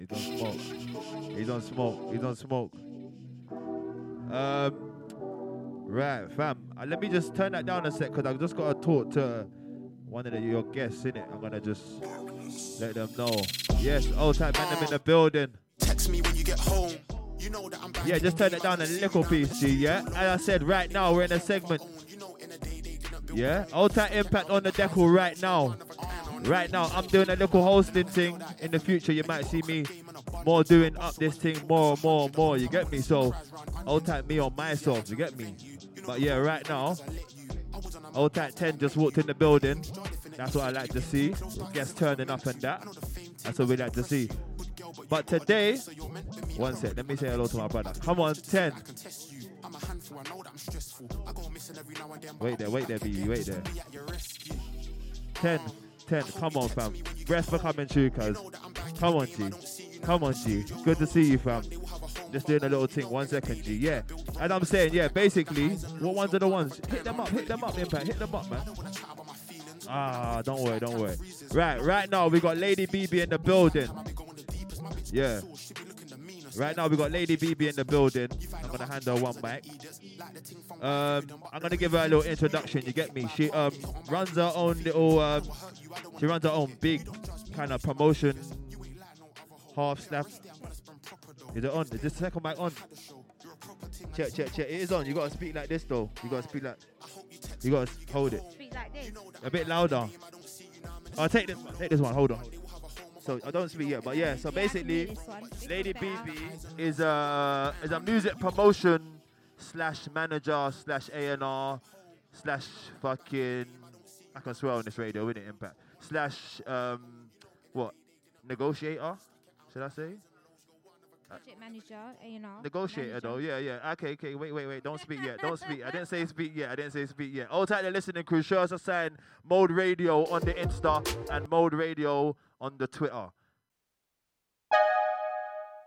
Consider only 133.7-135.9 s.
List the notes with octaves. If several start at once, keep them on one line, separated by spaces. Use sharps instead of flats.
D#5 F#5 G#5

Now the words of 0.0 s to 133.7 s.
He's on smoke. He's on smoke. He's on smoke. Um, right, fam. Uh, let me just turn that down a sec because I've just got to talk to one of the, your guests in it. I'm gonna just let them know. Yes, old type man, them in the building. text me when you get home. You know that I'm back. Yeah, just turn it down a little piece, G. Yeah, as I said, right now we're in a segment Yeah, Tight Impact on the decal right now. Right now, I'm doing a little hosting thing. In the future, you might see me more doing up this thing more and more and more. You get me? So, Old Tight me on myself. You get me? But yeah, right now, Old Tight 10 just walked in the building. That's what I like to see. Guests turning up and that. That's what we like to see. But today, one sec, let me say hello to my brother. Come on, 10. Wait there, wait there, BB, wait there. 10, 10, come on, fam. Rest for coming true, cuz. Come on, G. Come on, G. Good to see you, fam. Just doing a little thing, one second, G. Yeah. And I'm saying, yeah, basically, what ones are the ones? Hit them up, hit them up, Impact, hit them up, man. Ah, don't worry, don't worry. Right, right now we got Lady BB in the building. Yeah. Right now we got Lady BB in the building. I'm gonna hand her one mic. Um, I'm gonna give her a little introduction. You get me? She um runs her own little um, she runs her own big kind of promotion half snap. Is it on? Is this second mic on? Check, check, check. It is on. You gotta speak like this though. You gotta speak like. You gotta hold it. Speak like this. A bit louder. I'll take this one. Take this one. Hold on. So I don't speak yet, but yeah. So basically, Lady BB is a is a music promotion slash manager slash A and R slash fucking. I can swear on this radio, with it impact slash um what negotiator? Should I say? Project manager, A&R. Negotiator though, yeah, yeah. Okay, okay, wait, wait, wait. Don't speak yet. Don't speak. I didn't say speak yet. I didn't say speak yet. All tight, the listening crew. Show us a sign. Mode Radio on the Insta and Mode Radio on the Twitter.